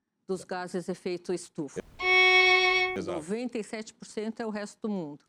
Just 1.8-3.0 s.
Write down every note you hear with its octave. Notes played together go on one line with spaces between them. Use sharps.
F#4 C#6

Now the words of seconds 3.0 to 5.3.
Exato. 97% é o resto do mundo.